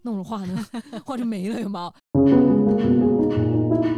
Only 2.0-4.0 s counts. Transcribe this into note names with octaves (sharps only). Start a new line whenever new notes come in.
C#3
B3
G#3
A#3
B2
G#4
D#4
A#2
D#4
E4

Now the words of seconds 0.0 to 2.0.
那我的画呢？画就没了，有没有？